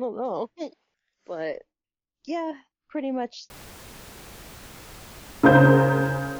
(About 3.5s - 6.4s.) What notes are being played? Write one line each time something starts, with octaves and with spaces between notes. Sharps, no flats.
C#3 A#4 C5 G6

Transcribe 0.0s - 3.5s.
don't know, but yeah, pretty much